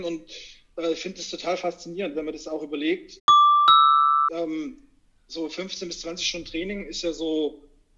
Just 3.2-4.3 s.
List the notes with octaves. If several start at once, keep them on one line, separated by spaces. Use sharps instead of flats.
D6
E6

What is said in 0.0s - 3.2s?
Und äh, ich finde das total faszinierend, wenn man das auch überlegt.